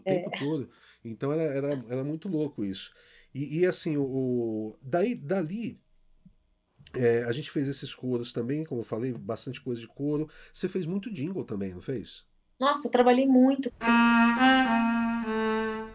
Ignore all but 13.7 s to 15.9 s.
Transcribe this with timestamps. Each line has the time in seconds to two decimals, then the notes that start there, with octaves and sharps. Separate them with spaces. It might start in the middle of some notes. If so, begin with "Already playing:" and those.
13.82 A#3
14.39 C4
14.68 A#3
15.25 A3